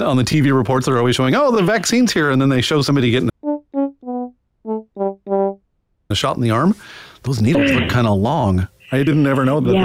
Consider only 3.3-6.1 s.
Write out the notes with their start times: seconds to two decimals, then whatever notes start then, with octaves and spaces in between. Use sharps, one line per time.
3.44 D4
3.75 C#4
4.05 B3
4.66 A3
4.98 G3
5.28 G3